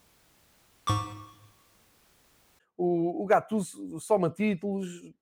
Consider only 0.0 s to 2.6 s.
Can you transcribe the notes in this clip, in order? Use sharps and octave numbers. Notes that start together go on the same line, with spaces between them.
G#2 C#6 D6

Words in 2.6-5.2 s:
o, o Gattuso soma títulos,